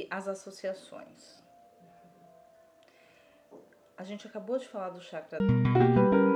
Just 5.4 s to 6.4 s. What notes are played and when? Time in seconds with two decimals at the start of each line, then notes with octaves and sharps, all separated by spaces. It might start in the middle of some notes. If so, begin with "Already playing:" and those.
Already playing: G3 A#4
5.48 B2
5.64 B2
5.75 F#4
5.80 A#3 G4
5.96 G3 B4
6.12 C#4 A#4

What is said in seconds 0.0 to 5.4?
e as associações. A gente acabou de falar do chakra